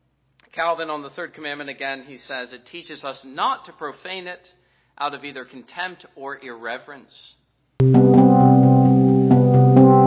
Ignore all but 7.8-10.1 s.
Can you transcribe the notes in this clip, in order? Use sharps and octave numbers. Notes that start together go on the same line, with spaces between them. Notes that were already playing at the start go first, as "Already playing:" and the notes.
Already playing: C3
G3 B3
B3
G3 C4
C3
C3
G3
G3
C3 B3
C3
G3 C4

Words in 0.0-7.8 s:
Calvin on the third commandment again, he says, it teaches us not to profane it out of either contempt or irreverence.